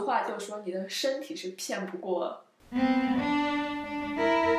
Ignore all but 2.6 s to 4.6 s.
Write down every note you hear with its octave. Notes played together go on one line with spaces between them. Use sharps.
B3 C4
D4
D4
E4 A#4